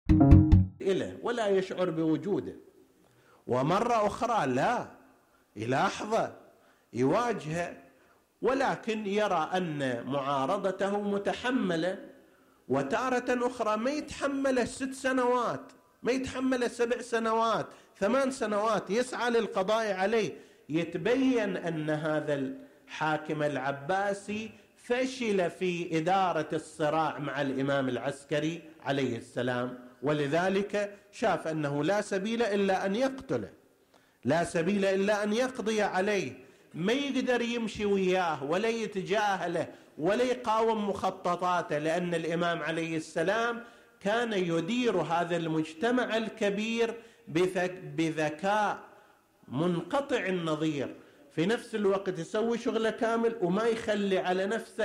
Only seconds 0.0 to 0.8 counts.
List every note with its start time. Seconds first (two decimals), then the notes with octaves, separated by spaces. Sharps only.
0.09 F#2 D#3
0.20 C#3
0.30 F#2 D#3
0.52 F#2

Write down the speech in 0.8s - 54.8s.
إليه ولا يشعر بوجوده. ومرة أخرى لا يلاحظه يواجهه ولكن يرى أن معارضته متحملة. وتارة أخرى ما يتحمل ست سنوات ما يتحمل سبع سنوات ثمان سنوات يسعى للقضاء عليه. يتبين أن هذا الحاكم العباسي فشل في إدارة الصراع مع الإمام العسكري عليه السلام. ولذلك شاف أنه لا سبيل إلا أن يقتله لا سبيل إلا أن يقضي عليه. ما يقدر يمشي وياه ولا يتجاهله. ولا يقاوم مخططاته لأن الإمام عليه السلام كان يدير هذا المجتمع الكبير بذكاء منقطع النظير. في نفس الوقت يسوي شغله كامل وما يخلي على نفسه